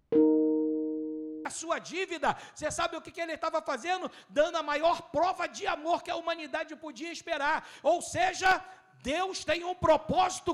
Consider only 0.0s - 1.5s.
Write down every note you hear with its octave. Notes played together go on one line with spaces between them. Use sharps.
D#4 A#4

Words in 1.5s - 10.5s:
a sua dívida. Você sabe o que, que ele estava fazendo? Dando a maior prova de amor que a humanidade podia esperar. Ou seja, Deus tem um propósito